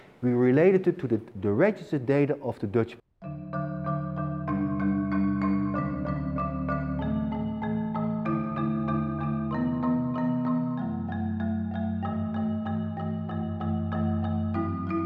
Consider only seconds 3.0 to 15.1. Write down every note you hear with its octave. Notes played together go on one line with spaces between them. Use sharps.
E2 D3 F#3
E2 D3 F#3
E2 D3 F#3
E2 D3 F#3
E2 C3 G3 D4
E2 C3 G3 D4
E2 C3 G3 D4
E2 C3 G3 D4
D2 D3 F#3 C4
D2 D3 F#3 C4
D2 D3 F#3 C4
D2 D3 F#3 C4
A2 E3 A3
A2 E3 A3
A2 E3 A3
A2 E3 A3
E2 D3 A3 E4
E2 D3 A3 E4
E2 D3 A3 E4
E2 D3 A3 E4
C3 E3 B3
C3 E3 B3
C3 E3 B3
C3 E3 B3
F#2 F#3 A3
F#2 F#3 A3
F#2 F#3 A3
F#2 F#3 A3
G2 E3 A3
G2 E3 A3
G2 E3 A3
G2 E3 A3
F#2 E3 A3
F#2 E3 A3
F#2 E3 A3
F#2 E3 A3
G2 F#3 C4 E4
F#3 C4 E4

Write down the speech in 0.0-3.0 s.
we related it to the, the registered data of the Dutch